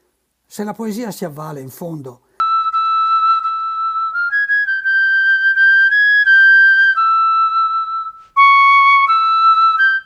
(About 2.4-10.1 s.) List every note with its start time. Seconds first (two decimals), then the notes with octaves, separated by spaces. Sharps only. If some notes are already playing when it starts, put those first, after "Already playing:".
Already playing: E6
2.73 E6
3.43 E6
4.14 F6
4.31 G#6
4.48 G#6
4.67 G6
4.84 G6
5.55 G6
5.90 G#6
6.26 G6
6.96 E6
8.37 C#6
9.08 E6
9.78 G6